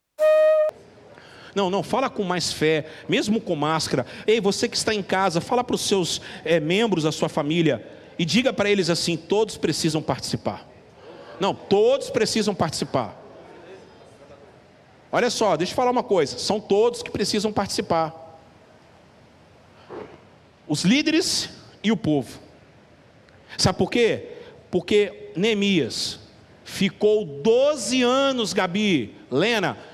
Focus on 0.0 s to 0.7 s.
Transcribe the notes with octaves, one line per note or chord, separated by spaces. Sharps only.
D#5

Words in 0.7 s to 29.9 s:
Não, não, fala com mais fé, mesmo com máscara. Ei, você que está em casa, fala para os seus é, membros da sua família e diga para eles assim: todos precisam participar. Não, todos precisam participar. Olha só, deixa eu falar uma coisa: são todos que precisam participar. Os líderes e o povo. Sabe por quê? Porque Neemias ficou 12 anos, Gabi, Lena,